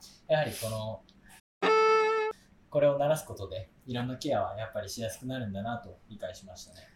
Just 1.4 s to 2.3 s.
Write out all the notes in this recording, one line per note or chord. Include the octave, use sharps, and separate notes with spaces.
A4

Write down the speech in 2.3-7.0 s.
これを慣らすことで、いろんなケアはやっぱりしやすくなるんだなと理解しましたね。